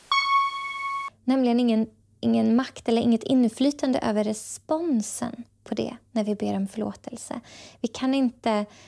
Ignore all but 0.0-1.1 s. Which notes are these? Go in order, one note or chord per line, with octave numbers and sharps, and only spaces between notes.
C#6